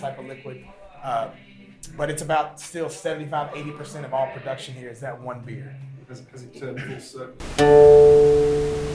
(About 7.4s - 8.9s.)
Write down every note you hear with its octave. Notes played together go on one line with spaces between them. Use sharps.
D3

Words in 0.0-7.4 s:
type of liquid. But it's about still 75, 80% of all production here is that one beer. Has, has it turned full circle